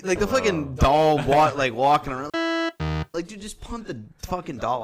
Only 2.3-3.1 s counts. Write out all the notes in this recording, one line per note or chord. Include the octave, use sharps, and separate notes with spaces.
E4
D#2